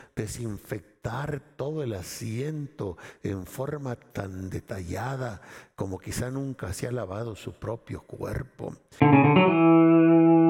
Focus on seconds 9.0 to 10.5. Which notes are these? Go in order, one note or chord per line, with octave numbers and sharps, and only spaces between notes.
D3
C#3
D3
F#3
E3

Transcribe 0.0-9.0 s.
desinfectar todo el asiento en forma tan detallada como quizá nunca se ha lavado su propio cuerpo.